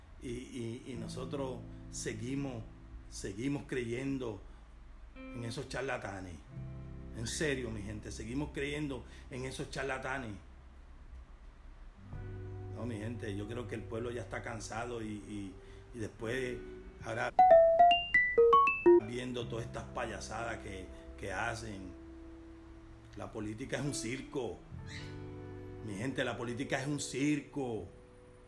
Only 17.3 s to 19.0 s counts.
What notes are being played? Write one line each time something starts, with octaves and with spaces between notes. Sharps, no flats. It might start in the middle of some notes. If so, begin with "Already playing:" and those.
F#5
E5
F5
F7
B6
A#4
C#6
E7
F4